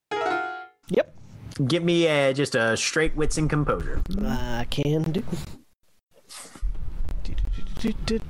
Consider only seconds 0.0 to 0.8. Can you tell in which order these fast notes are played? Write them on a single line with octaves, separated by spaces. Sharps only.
G#4 A#4 E5 F#4 F4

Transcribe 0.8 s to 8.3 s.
Yep. Give me a, just a straight wits and composure. I can do.